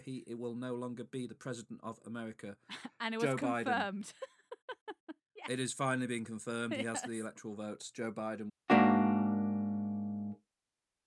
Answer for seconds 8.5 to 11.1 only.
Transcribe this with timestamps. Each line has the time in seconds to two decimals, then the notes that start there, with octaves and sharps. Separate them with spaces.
8.70 G#2 A#3 D4 F#4